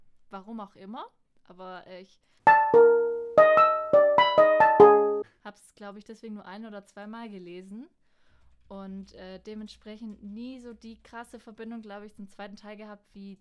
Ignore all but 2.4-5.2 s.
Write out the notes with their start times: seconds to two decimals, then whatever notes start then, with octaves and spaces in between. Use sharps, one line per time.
2.47 A5
2.74 A#4
3.38 D#5
3.57 E6
3.93 D5
4.18 B5
4.38 D#5
4.60 A5
4.80 G#4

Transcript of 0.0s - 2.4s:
Warum auch immer. Aber äh, ich